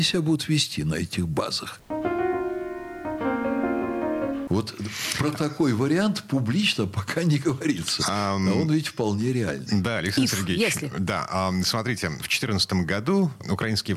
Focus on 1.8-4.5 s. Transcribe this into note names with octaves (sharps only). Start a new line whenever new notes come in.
D#4
F4
F#4
F4
D#4
A#3
C4
C#4
F4
F4
D#4
C#4